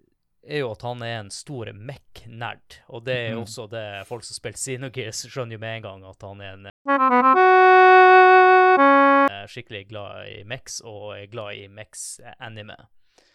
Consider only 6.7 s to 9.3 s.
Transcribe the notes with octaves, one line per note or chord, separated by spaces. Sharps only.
C#4
C4
B3
C4
F#4
C#4